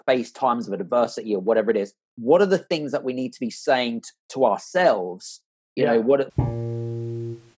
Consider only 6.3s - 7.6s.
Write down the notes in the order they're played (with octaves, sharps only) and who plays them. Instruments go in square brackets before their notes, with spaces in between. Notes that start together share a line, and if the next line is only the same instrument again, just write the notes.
[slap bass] A#2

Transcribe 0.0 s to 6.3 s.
face times of adversity or whatever it is. What are the things that we need to be saying t- to ourselves? You yeah. know, what